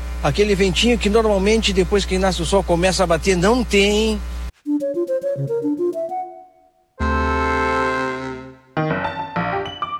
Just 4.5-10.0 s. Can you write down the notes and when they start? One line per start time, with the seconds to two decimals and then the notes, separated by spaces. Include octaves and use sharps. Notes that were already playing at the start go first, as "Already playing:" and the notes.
4.66 D4
4.81 C#5
4.95 F4
5.08 C5
5.23 C#5
5.37 C#3
5.49 A#4
5.63 D4
5.78 F4
5.94 E5
6.10 F#5
7.00 D2 C3 A4 C5
8.77 D#3
8.90 F#1
9.04 A5
9.19 A5
9.36 A#1
9.53 G4
9.66 F#7
9.82 D6